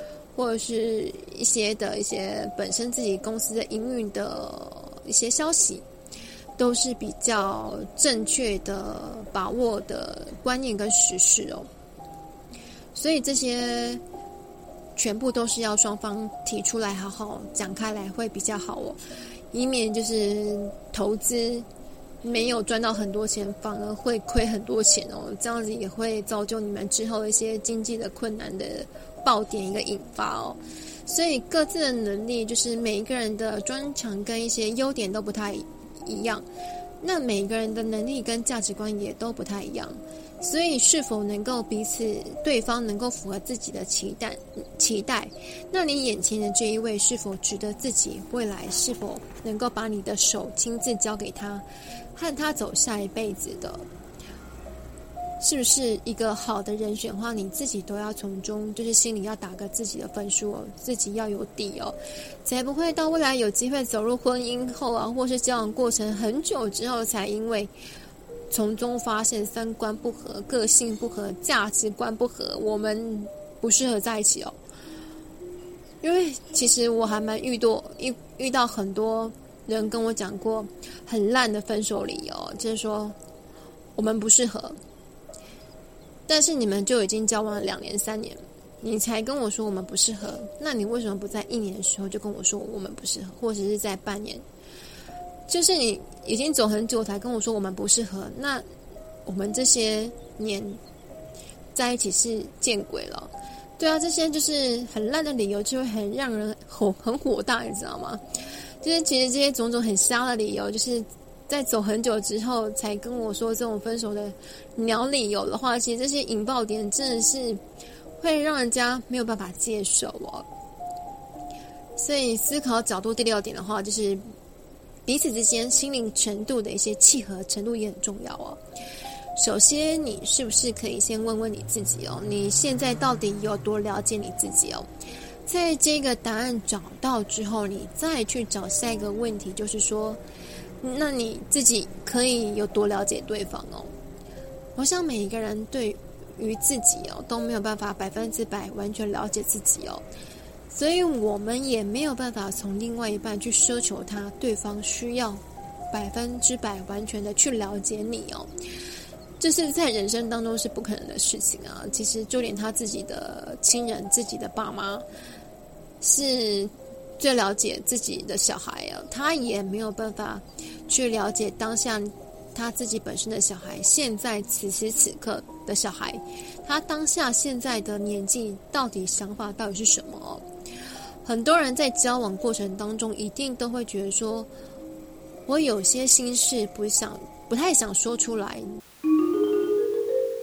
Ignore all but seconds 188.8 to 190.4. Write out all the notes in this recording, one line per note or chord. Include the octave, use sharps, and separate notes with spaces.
D#4
F4
G#4
G#4
F4
G#4
A#4
A#4
C5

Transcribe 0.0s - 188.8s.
或者是一些的一些本身自己公司的营运的一些消息，都是比较正确的把握的观念跟时事哦。所以这些全部都是要双方提出来，好好讲开来会比较好哦。以免就是投资没有赚到很多钱，反而会亏很多钱哦。这样子也会造就你们之后一些经济的困难的爆点一个引发哦。所以各自的能力，就是每一个人的专长跟一些优点都不太一样。那每一个人的能力跟价值观也都不太一样。所以，是否能够彼此对方能够符合自己的期待？期待？那你眼前的这一位是否值得自己未来是否能够把你的手亲自交给他，和他走下一辈子的？是不是一个好的人选的话，你自己都要从中就是心里要打个自己的分数哦，自己要有底哦，才不会到未来有机会走入婚姻后啊，或是交往过程很久之后才因为。从中发现三观不合、个性不合、价值观不合，我们不适合在一起哦。因为其实我还蛮遇到遇遇到很多人跟我讲过很烂的分手理由，就是说我们不适合。但是你们就已经交往了两年、三年，你才跟我说我们不适合，那你为什么不在一年的时候就跟我说我们不适合，或者是在半年？就是你已经走很久才跟我说我们不适合，那我们这些年在一起是见鬼了。对啊，这些就是很烂的理由，就会很让人火很火大，你知道吗？就是其实这些种种很瞎的理由，就是在走很久之后才跟我说这种分手的鸟理由的话，其实这些引爆点真的是会让人家没有办法接受哦。所以思考角度第六点的话，就是。彼此之间心灵程度的一些契合程度也很重要哦。首先，你是不是可以先问问你自己哦？你现在到底有多了解你自己哦？在这个答案找到之后，你再去找下一个问题，就是说，那你自己可以有多了解对方哦？我想每一个人对于自己哦都没有办法百分之百完全了解自己哦。所以我们也没有办法从另外一半去奢求他，对方需要百分之百完全的去了解你哦，这是在人生当中是不可能的事情啊。其实就连他自己的亲人、自己的爸妈，是最了解自己的小孩啊，他也没有办法去了解当下他自己本身的小孩，现在此时此刻的小孩，他当下现在的年纪到底想法到底是什么？很多人在交往过程当中，一定都会觉得说，我有些心事不想、不太想说出来，